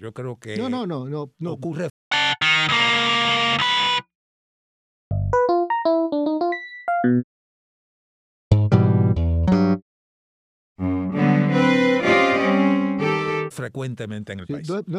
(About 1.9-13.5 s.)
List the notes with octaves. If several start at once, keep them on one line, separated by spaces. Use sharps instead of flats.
F#5 A5
D#3
C#2 A#3
C2 B4
G1
B4
F4
A#5
E4
D4
D#4
F4
B6
F5
B2
G#2
G#2 B2 E3 G3
E2
G2 F#3
F#2
D3 F#3 G3 B3
C4 B4
C4 C#4 F4 G4 D5 D#5
G3 C4 C#4
D#3 G4 A4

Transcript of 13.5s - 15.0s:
frecuentemente en el país. No,